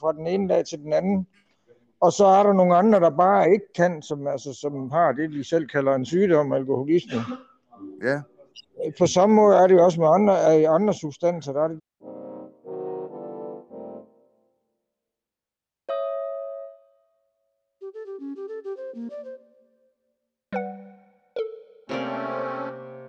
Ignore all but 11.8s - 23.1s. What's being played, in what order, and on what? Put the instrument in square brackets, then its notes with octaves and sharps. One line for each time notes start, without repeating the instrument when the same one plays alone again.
[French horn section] G#2 C#3 G3 A#3 C4 D#4
C3 D#3 F#3 F#4 A#4
D3 E3 G3 B3 F4 A4
D#2 A#2 G3 A3 C4 A#4
[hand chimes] C#5 E5 D#6
[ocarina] G4
A4
G4
C#4
G4
A4
G4
C5
A#3
D5
C5
[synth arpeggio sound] G3 B4 F#5
A4 A#4
[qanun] C3 A#3 D5 [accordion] A3 C4 C#4